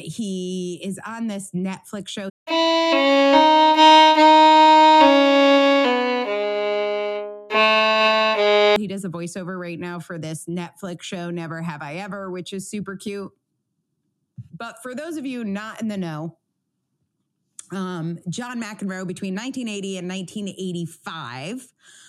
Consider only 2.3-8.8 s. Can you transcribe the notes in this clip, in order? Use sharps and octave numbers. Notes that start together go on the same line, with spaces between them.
E4
C#4
D#4
D#4
D#4
C#4
B3
G#3
A3
G#3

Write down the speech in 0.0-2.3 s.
he is on this Netflix show.